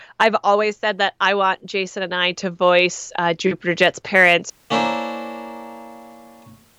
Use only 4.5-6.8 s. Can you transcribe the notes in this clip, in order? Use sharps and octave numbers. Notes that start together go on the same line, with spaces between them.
A#3 C#4 D4 E4 A#4 C5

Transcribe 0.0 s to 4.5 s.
I've always said that I want Jason and I to voice uh, Jupiter Jet's parents,